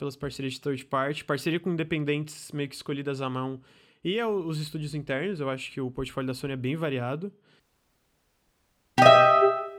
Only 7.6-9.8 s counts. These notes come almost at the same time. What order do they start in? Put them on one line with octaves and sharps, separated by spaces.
G4 D#5 E5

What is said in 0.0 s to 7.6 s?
pelas parcerias de third party, parceria com independentes meio que escolhidas à mão, e é os estúdios internos, eu acho que o portfólio da Sony é bem variado.